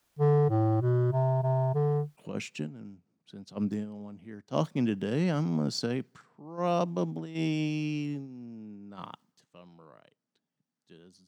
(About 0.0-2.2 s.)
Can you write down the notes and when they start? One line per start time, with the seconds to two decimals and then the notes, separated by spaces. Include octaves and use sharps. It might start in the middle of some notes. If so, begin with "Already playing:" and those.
0.19 D3
0.50 A2
0.81 B2
1.12 C3
1.43 C3
1.74 D3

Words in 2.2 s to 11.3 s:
question. And since I'm the only one here talking today, I'm going to say probably not, if I'm right. Does